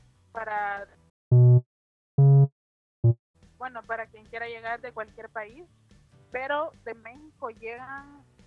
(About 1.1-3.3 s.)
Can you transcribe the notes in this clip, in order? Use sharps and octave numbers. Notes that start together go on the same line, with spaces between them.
B2
C#3
A#2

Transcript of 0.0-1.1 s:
para,